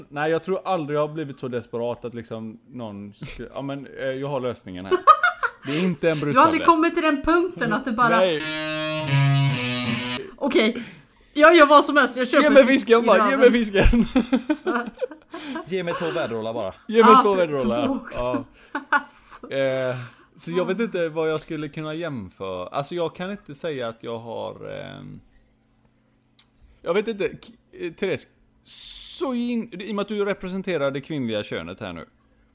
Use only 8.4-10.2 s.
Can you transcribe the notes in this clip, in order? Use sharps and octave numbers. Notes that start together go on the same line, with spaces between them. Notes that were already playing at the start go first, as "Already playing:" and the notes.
Already playing: D#3
C#3
B2
A#2
B2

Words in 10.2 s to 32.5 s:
okej, jag gör vad som helst, jag köper Ge mig fisk fisken bara, ge mig fisken! Ge mig två väderrollar bara. Ge mig Ah, två väderrollar. också. Ja. Eh, så jag vet inte vad jag skulle kunna jämföra. Alltså jag kan inte säga att jag har... ehm, jag vet inte, eh, Therese. Så in, I och med att du representerar det kvinnliga könet här nu.